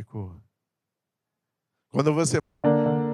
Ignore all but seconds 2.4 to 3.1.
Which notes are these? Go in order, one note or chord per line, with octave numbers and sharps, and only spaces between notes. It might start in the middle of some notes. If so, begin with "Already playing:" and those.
D3 A#3 D4
D3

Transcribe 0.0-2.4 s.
cor? Quando você